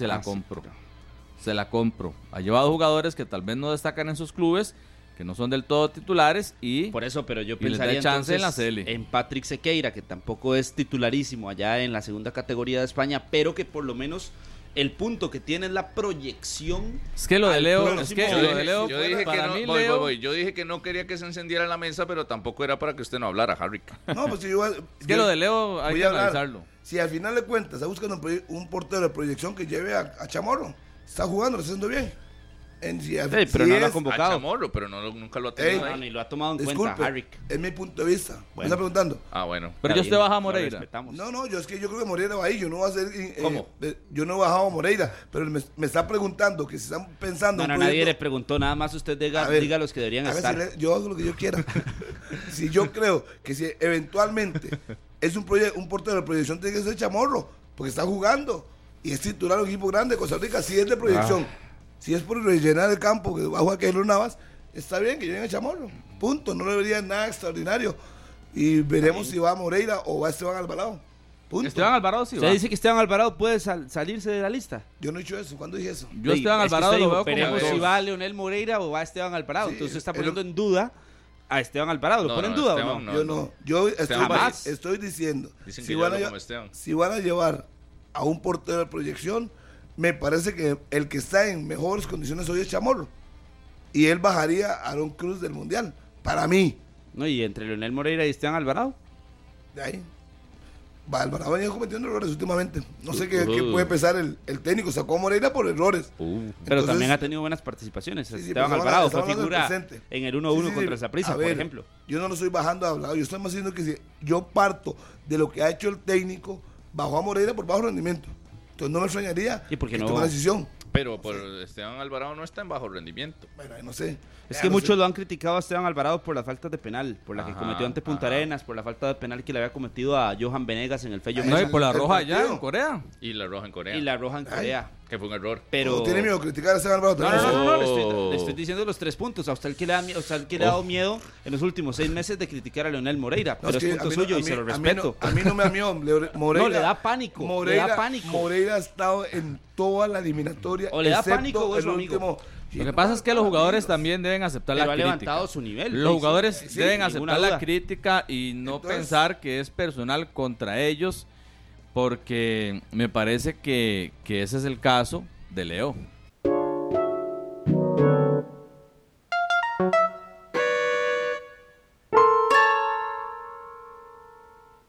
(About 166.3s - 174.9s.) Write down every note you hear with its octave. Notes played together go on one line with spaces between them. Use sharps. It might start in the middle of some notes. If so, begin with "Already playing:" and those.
D4 F4 G#4 C#5
F#4 E5
D#3 F#3 B3 D#4
D3 C4 D4 A4 B4 C#5
F5
F5
A#5
F#3
E5
B4 C#5 D5
A4 A#4 C6
C#5 A5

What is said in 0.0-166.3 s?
se la Ah, sí, compro. Se la compro. Ha llevado jugadores que tal vez no destacan en sus clubes, que no son del todo titulares y Por eso, pero yo Y les da pensaría chance en la CL. en Patrick Sequeira, que tampoco es titularísimo allá en la segunda categoría de España, pero que por lo menos el punto que tiene es la proyección. es que lo de Leo, es que Yo lo de Leo yo dije que para no, mí voy, Leo- voy, voy. Yo dije que no quería que se encendiera la mesa, pero tampoco era para que usted no hablara, Harry. No, pues si yo, es que lo de Leo hay voy que a hablar. analizarlo. Si al final de cuentas está buscando un, un portero de proyección que lleve a, a Chamorro, está jugando, lo está haciendo bien. En, si, Sí, pero si no lo ha es- convocado. A Chamorro, pero no, lo- nunca lo ha Ey, tenido No, ni lo ha tomado en Disculpe, cuenta, Harry. es mi punto de vista. Me Bueno. está preguntando. Ah, bueno. Pero yo usted baja a Moreira. No, no, yo es que yo creo que Moreira va ahí, yo no voy a hacer... eh, ¿Cómo? eh, yo no he bajado a Moreira, pero me, me está preguntando que si están pensando... No, no, nadie le proyecto- preguntó, nada más usted diga, A ver, diga los que deberían a ver estar. si le- yo hago lo que yo quiera. si yo creo que si eventualmente es un, proye- un portero de proyección, tiene que ser Chamorro, porque está jugando y es titular de un equipo grande de Costa Rica. Si es de proyección, Ah. Si es por rellenar el campo, que va a jugar Keylor Navas, está bien que lleven a Chamorro. Punto. No le vería nada extraordinario. Y veremos si va Moreira o va Esteban Alvarado. Punto. Esteban Alvarado sí va. dice que Esteban Alvarado puede sal- salirse de la lista. Yo no he dicho eso. ¿Cuándo dije eso? Yo Sí, Esteban es Alvarado lo veo como si va Leonel Moreira o va Esteban Alvarado. Sí, Entonces está es poniendo lo- en duda a Esteban Alvarado. ¿Lo No, ponen en no, duda Esteban o no? no. Yo no. Yo estoy, Jamás. estoy diciendo, Dicen si van, a, como Esteban. si van a llevar a un portero de proyección, me parece que el que está en mejores condiciones hoy es Chamorro. Y él bajaría a Aaron Cruz del Mundial. Para mí. No, y entre Leonel Moreira y Esteban Alvarado. De ahí. Va, Alvarado ha venido cometiendo errores últimamente. No sé qué, Uh. qué puede pesar el, el técnico. Sacó a Moreira por errores. Pero Entonces- también ha tenido buenas participaciones. Sí, sí, Esteban pero estamos Alvarado fue figura en el 1-1 Sí, contra sí. Saprissa, A por ejemplo. Yo no lo estoy bajando a hablado. Yo estoy más diciendo que si yo parto de lo que ha hecho el técnico, bajó a Moreira por bajo rendimiento. Entonces no me extrañaría ¿Y por qué que no? tome la decisión. Pero por Esteban Alvarado no está en bajo rendimiento. Bueno, no sé. Es Ya que no muchos sé. lo han criticado a Esteban Alvarado por las faltas de penal, por la que Ajá, cometió ante Punta ajá. Arenas, por la falta de penal que le había cometido a Johan Venegas en el Fello No, y por la el roja allá partido. en Corea. Y la roja en Corea. y la roja en Corea. Que fue un error. Pero No tiene miedo criticar a Esteban Alvarado. No, no, no, no, no, le, estoy, Oh. le estoy diciendo los tres puntos. A usted que le ha, mie- o sea, el que le ha dado miedo en los últimos seis meses de criticar a Leonel Moreira. No, pero es, que punto no- suyo y mí- se lo a mí respeto. no- A mí no me da miedo. Le- Moreira, No, le da pánico, le Moreira, da pánico. Moreira ha estado en toda la eliminatoria. O le da pánico o es el amigo. último. Lo que pasa es que los jugadores también deben aceptar Pero la ha crítica. levantado su nivel, Los jugadores sí, deben aceptar la crítica y no Entonces- pensar que es personal contra ellos, porque me parece que, que ese es el caso de Leo.